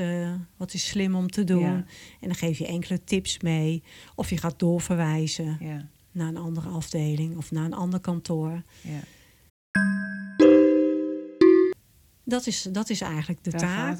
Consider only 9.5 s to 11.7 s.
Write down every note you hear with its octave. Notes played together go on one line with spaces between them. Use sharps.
G3 G6 G#6
D#4 G4 B4 C5
E4 F#4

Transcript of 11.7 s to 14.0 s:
Dat is, dat is eigenlijk de Daar taak. gaat